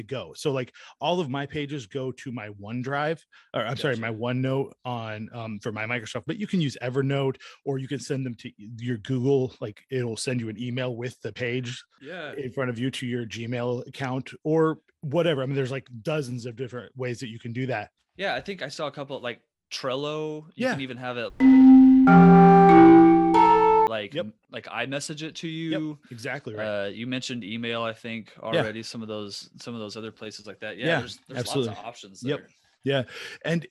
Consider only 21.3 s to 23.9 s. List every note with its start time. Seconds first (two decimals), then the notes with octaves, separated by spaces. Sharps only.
21.40 C4
22.07 F3 G4
22.69 E4
23.34 A4 A#5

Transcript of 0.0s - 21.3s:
go. So like all of my pages go to my OneDrive, or I'm gotcha. sorry, my OneNote on um, for my Microsoft, but you can use Evernote or you can send them to your Google, like it'll send you an email with the page yeah. in front of you to your Gmail account or whatever. I mean, there's like dozens of different ways that you can do that. Yeah, I think I saw a couple like Trello. You yeah. can even have it